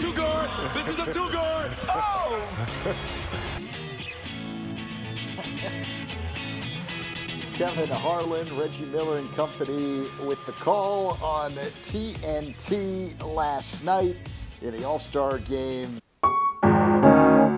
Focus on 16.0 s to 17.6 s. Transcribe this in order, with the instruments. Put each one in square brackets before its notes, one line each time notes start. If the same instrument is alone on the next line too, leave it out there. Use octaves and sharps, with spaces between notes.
[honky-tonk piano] C#6
G#1 F2 G#2
[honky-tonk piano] D2 [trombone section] D#3 C#4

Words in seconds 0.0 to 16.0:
two guard. This is a two guard. Oh! Kevin Harlan, Reggie Miller and company with the call on TNT last night in the All-Star game.